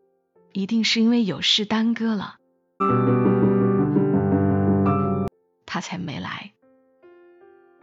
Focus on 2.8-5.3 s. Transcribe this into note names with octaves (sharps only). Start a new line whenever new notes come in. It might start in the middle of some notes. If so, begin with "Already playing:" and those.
Already playing: G3 D6 E6
B2
B2
G3
G3
B2
D3
G3
G2
G2
D3
G3
C#3 D6 E6
F#3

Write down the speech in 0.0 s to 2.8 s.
一定是因为有事耽搁了。